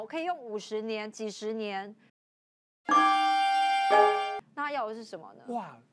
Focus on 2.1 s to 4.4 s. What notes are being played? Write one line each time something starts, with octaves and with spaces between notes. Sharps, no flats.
D#4 F5 G5 D6
G#4 D#5 G#5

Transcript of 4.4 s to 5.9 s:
那他要的是什么呢？哇，